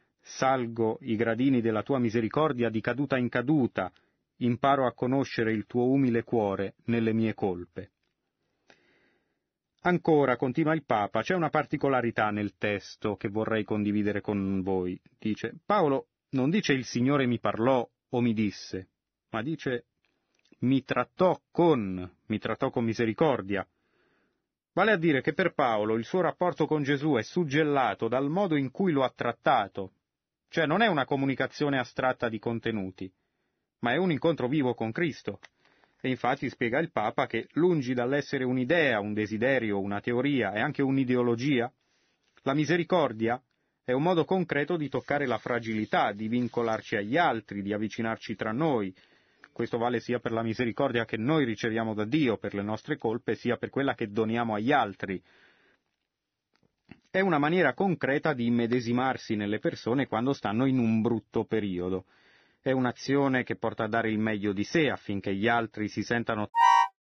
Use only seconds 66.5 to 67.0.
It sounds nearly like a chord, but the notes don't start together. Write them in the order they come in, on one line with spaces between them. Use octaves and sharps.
A#5 G5 B5 C#6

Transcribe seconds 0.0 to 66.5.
Salgo i gradini della tua misericordia di caduta in caduta, imparo a conoscere il tuo umile cuore nelle mie colpe. Ancora, continua il Papa, c'è una particolarità nel testo che vorrei condividere con voi. Dice, Paolo non dice il Signore mi parlò o mi disse, ma dice mi trattò con, mi trattò con misericordia. Vale a dire che per Paolo il suo rapporto con Gesù è suggellato dal modo in cui lo ha trattato, cioè non è una comunicazione astratta di contenuti, ma è un incontro vivo con Cristo. E infatti spiega il Papa che, lungi dall'essere un'idea, un desiderio, una teoria e anche un'ideologia, la misericordia è un modo concreto di toccare la fragilità, di vincolarci agli altri, di avvicinarci tra noi. Questo vale sia per la misericordia che noi riceviamo da Dio per le nostre colpe, sia per quella che doniamo agli altri. È una maniera concreta di immedesimarsi nelle persone quando stanno in un brutto periodo è un'azione che porta a dare il meglio di sé affinché gli altri si sentano